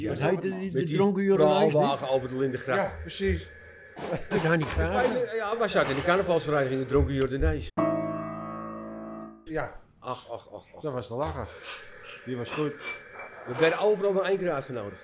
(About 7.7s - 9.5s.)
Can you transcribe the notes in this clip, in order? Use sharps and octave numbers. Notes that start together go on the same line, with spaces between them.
A1 D#4 E4 E5 C#6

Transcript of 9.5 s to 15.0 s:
Ja, Ach, ach, ach, ach. dat was te lachen. Die was goed. We werden overal maar één keer uitgenodigd.